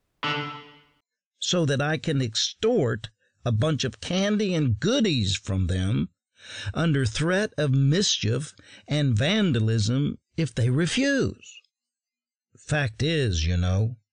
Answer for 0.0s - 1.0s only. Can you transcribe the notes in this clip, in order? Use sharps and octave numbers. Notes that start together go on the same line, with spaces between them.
D3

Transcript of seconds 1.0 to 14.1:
so that I can extort a bunch of candy and goodies from them under threat of mischief and vandalism if they refuse. Fact is, you know,